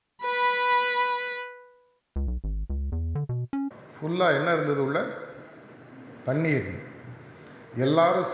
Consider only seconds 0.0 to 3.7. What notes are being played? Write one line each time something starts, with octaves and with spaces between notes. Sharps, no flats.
B4 B5
C#2
B1
G#1
C#2
E2
D3
B2
C#4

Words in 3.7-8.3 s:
ஃபுல்லாக என்ன இருந்தது உள்ள? தண்ணீர். எல்லாரும்